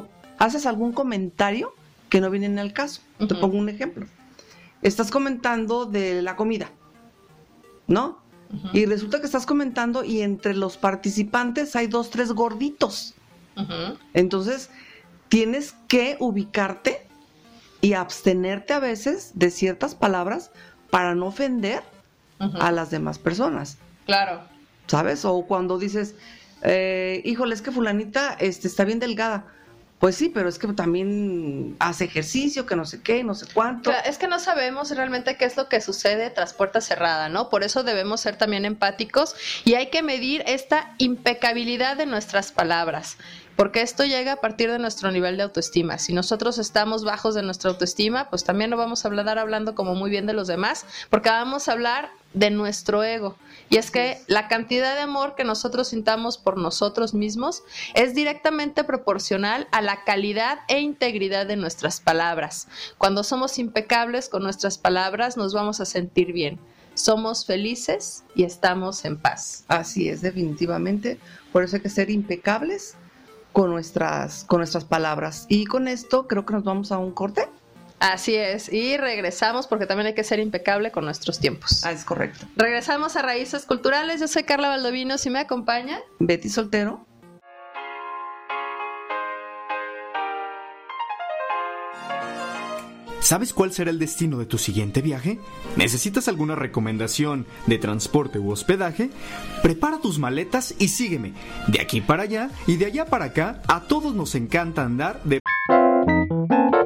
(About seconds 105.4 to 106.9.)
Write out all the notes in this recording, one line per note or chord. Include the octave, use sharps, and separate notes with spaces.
C6 G#6 A6 C#7
C4 F4 B4 C#5 E5 F5
F2 D#4 B6
E3
A#3 C4 C#4 B4 G#5 A5
F4 A4 A#4 C#5 D5 F#5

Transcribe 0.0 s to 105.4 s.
haces algún comentario que no viene en el caso. Te pongo un ejemplo. Estás comentando de la comida, ¿no? Y resulta que estás comentando y entre los participantes hay dos, tres gorditos. Entonces, tienes que ubicarte y abstenerte a veces de ciertas palabras para no ofender a las demás personas. Claro. ¿Sabes? O cuando dices, eh, híjole, es que fulanita este, está bien delgada. Pues sí, pero es que también hace ejercicio, que no sé qué, no sé cuánto. Es que no sabemos realmente qué es lo que sucede tras puerta cerrada, ¿no? Por eso debemos ser también empáticos y hay que medir esta impecabilidad de nuestras palabras porque esto llega a partir de nuestro nivel de autoestima. Si nosotros estamos bajos de nuestra autoestima, pues también no vamos a hablar hablando como muy bien de los demás, porque vamos a hablar de nuestro ego. Y es que la cantidad de amor que nosotros sintamos por nosotros mismos es directamente proporcional a la calidad e integridad de nuestras palabras. Cuando somos impecables con nuestras palabras, nos vamos a sentir bien somos felices y estamos en paz. Así es, definitivamente. Por eso hay que ser impecables con nuestras, con nuestras palabras. Y con esto creo que nos vamos a un corte. Así es, y regresamos porque también hay que ser impecable con nuestros tiempos. Ah, es correcto. Regresamos a Raíces Culturales. Yo soy Carla Valdovino, si me acompaña. Betty Soltero. ¿Sabes cuál será el destino de tu siguiente viaje? ¿Necesitas alguna recomendación de transporte u hospedaje? Prepara tus maletas y sígueme. De aquí para allá y de allá para acá, a todos nos encanta andar de